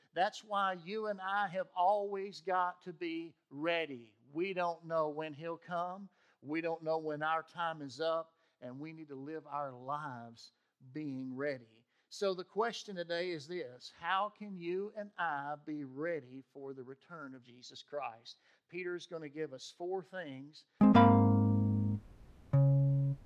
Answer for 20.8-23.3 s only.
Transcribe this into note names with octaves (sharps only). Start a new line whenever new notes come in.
G#3 C4
G#2 A#3 C4 F5 B5
C#3